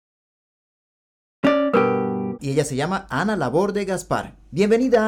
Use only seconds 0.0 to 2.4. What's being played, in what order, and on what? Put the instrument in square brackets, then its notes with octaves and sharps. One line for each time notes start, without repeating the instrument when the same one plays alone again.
[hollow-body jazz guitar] C#4 D5
[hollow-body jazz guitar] G2 B2 G4 [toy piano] A#4 B4